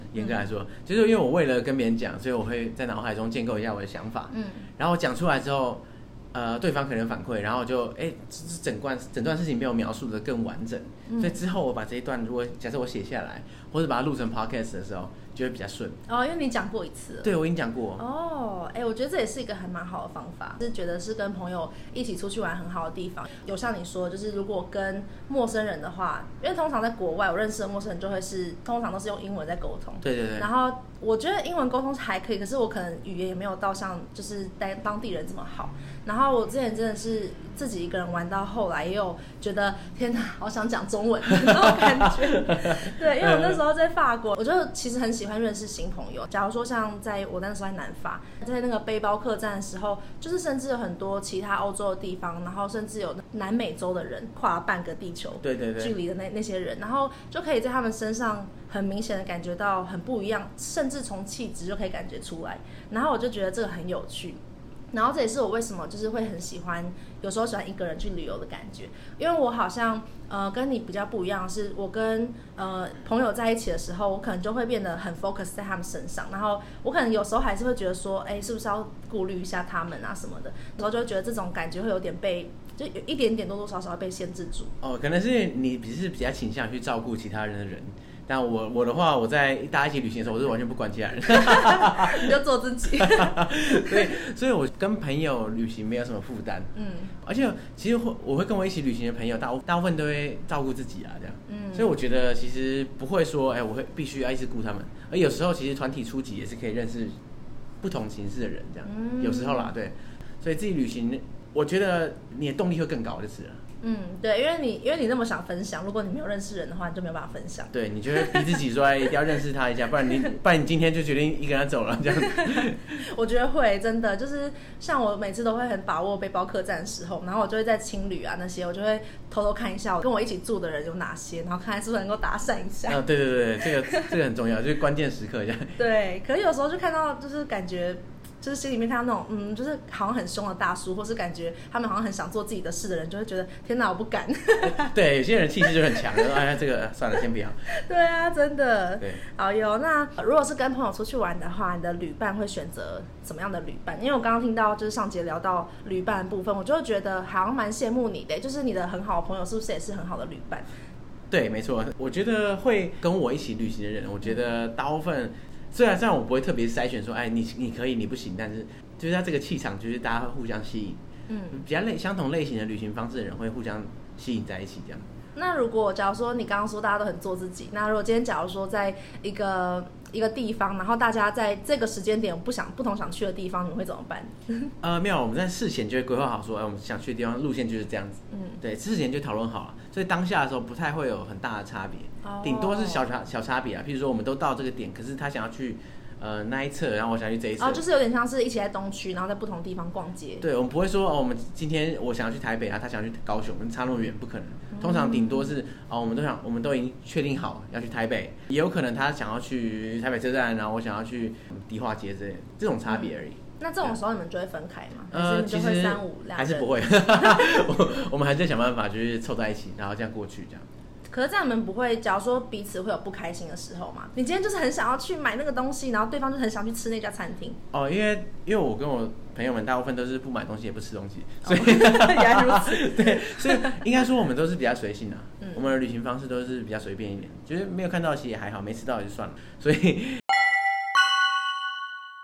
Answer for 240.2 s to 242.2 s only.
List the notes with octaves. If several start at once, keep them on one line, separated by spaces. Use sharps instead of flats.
G5 B6
C#6 F#6 F#7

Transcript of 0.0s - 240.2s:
严格来说，嗯、就是因为我为了跟别人讲，所以我会在脑海中建构一下我的想法。嗯，然后我讲出来之后，呃，对方可能反馈，然后就哎，整段整段事情被我描述的更完整。嗯、所以之后我把这一段，如果假设我写下来，或者把它录成 podcast 的时候。就会比较顺哦，因为你讲过一次了。对，我已经讲过哦。哎、欸，我觉得这也是一个还蛮好的方法，是觉得是跟朋友一起出去玩很好的地方。有像你说，就是如果跟陌生人的话，因为通常在国外，我认识的陌生人就会是通常都是用英文在沟通。对对对。然后我觉得英文沟通还可以，可是我可能语言也没有到像就是当当地人这么好。然后我之前真的是自己一个人玩到后来，也有觉得天哪，好想讲中文那种感觉。对，因为我那时候在法国，我就其实很喜欢认识新朋友。假如说像在我那时候在南法，在那个背包客栈的时候，就是甚至有很多其他欧洲的地方，然后甚至有南美洲的人跨半个地球，对对对，距离的那那些人，然后就可以在他们身上很明显的感觉到很不一样，甚至从气质就可以感觉出来。然后我就觉得这个很有趣。然后这也是我为什么就是会很喜欢，有时候喜欢一个人去旅游的感觉，因为我好像呃跟你比较不一样，是我跟呃朋友在一起的时候，我可能就会变得很 focus 在他们身上，然后我可能有时候还是会觉得说，哎，是不是要顾虑一下他们啊什么的，然后就会觉得这种感觉会有点被，就有一点点多多少少被限制住。哦，可能是你只是比较倾向去照顾其他人的人。但我我的话，我在大家一起旅行的时候，我是完全不管其他人，你就做自己。所以，所以我跟朋友旅行没有什么负担。嗯，而且其实会我会跟我一起旅行的朋友，大大部分都会照顾自己啊，这样。嗯，所以我觉得其实不会说，哎、欸，我会必须要一直顾他们。而有时候其实团体出击也是可以认识不同形式的人，这样。嗯，有时候啦，对。所以自己旅行，我觉得你的动力会更高，就是了。嗯，对，因为你因为你那么想分享，如果你没有认识人的话，你就没有办法分享。对，你就会逼自己说一定要认识他一下，不然你不然你今天就决定一个人走了这样。我觉得会真的就是像我每次都会很把握背包客栈的时候，然后我就会在青旅啊那些，我就会偷偷看一下我跟我一起住的人有哪些，然后看看是不是能够搭讪一下。啊，对对对，这个这个很重要，就是关键时刻这样。对，可是有时候就看到就是感觉。就是心里面看到那种，嗯，就是好像很凶的大叔，或是感觉他们好像很想做自己的事的人，就会觉得天哪，我不敢。对，有些人气势就很强，说哎呀，这个算了，先不要。对啊，真的。对，好哟。那如果是跟朋友出去玩的话，你的旅伴会选择怎么样的旅伴？因为我刚刚听到就是上节聊到旅伴部分，我就会觉得好像蛮羡慕你的，就是你的很好的朋友是不是也是很好的旅伴？对，没错。我觉得会跟我一起旅行的人，我觉得大部分。虽然虽然我不会特别筛选说，哎，你你可以，你不行，但是就是他这个气场，就是大家会互相吸引，嗯，比较类相同类型的旅行方式的人会互相吸引在一起，这样。那如果假如说你刚刚说大家都很做自己，那如果今天假如说在一个一个地方，然后大家在这个时间点不想不同想去的地方，你会怎么办？呃，没有，我们在事前就会规划好说，哎，我们想去的地方路线就是这样子，嗯，对，事前就讨论好了，所以当下的时候不太会有很大的差别，哦，顶多是小差小差别啊。譬如说我们都到这个点，可是他想要去。呃，那一侧，然后我想去这一侧，哦，就是有点像是一起在东区，然后在不同地方逛街。对，我们不会说哦，我们今天我想要去台北啊，他想要去高雄，差那么远，不可能。通常顶多是哦，我们都想，我们都已经确定好要去台北，也有可能他想要去台北车站，然后我想要去迪化街之类，这种差别而已。那这种时候你们就会分开吗？呃，其实三五两还是不会，我我们还是在想办法，就是凑在一起，然后这样过去这样。可是这样你们不会，假如说彼此会有不开心的时候嘛？你今天就是很想要去买那个东西，然后对方就很想去吃那家餐厅。哦，因为因为我跟我朋友们大部分都是不买东西也不吃东西， 所以、哦、原来如此。对，所以应该说我们都是比较随性的、啊，嗯、我们的旅行方式都是比较随便一点，就是没有看到其实也还好，没吃到也就算了，所以